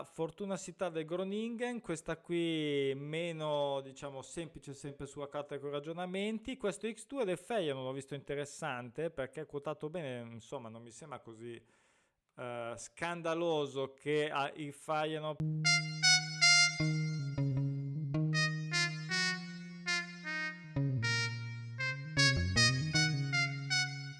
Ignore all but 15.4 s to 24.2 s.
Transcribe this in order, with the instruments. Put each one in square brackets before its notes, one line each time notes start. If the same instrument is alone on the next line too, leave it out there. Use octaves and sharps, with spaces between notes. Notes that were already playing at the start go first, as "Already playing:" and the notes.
Already playing: [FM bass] D#3
[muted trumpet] F5
F#5
F5
[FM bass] D#3
C#3
C#3
C3
C#3
D#3
C#3
D#3
[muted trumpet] D#5
F4
[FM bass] F3 [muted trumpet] F#4
[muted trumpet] F4
D#4
[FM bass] D#3
C#3
C3
A2
[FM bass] A#2 [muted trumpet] A#4
[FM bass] C3 [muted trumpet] C5
[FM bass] C#3
D#3
[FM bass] C#3 [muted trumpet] C#5
[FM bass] C3
F2
F#2
[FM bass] A#2 [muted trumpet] D#5
[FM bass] C3
D#3
[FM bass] D#3 [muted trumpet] F#5
[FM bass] C#3
[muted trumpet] F5
F#5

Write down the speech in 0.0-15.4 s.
Fortuna Città e Groningen, questa qui meno diciamo semplice sempre sulla carta con ragionamenti. Questo X2 del Feyenoord l'ho visto interessante perché è quotato bene, insomma non mi sembra così eh, scandaloso che ah, il Feyenoord